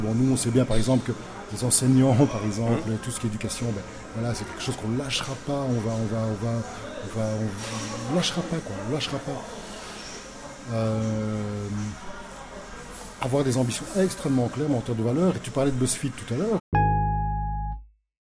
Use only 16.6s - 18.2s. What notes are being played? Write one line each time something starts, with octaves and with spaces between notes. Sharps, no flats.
G#1 G#5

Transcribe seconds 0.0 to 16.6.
Bon, nous, on sait bien, par exemple, que les enseignants, par exemple, mmh. tout ce qui est éducation, ben, voilà, c'est quelque chose qu'on ne lâchera pas. On va, on va, on va, on va, on lâchera pas, quoi. On lâchera pas. Euh, avoir des ambitions extrêmement claires en termes de valeur. Et tu parlais de BuzzFeed tout à l'heure.